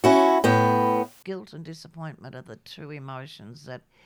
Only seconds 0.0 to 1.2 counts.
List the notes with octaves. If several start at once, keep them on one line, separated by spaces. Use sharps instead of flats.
C#4 E4 F#4
A2 B3 G5